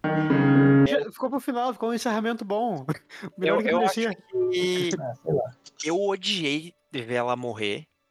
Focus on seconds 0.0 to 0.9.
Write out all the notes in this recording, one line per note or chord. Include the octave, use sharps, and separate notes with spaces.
D#3
C#3
C#3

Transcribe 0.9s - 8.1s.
deixa- ficou pro final, ficou um encerramento bom. Melhor Eu- que eu. E Ah, sei lá. eu odiei de ver ela morrer.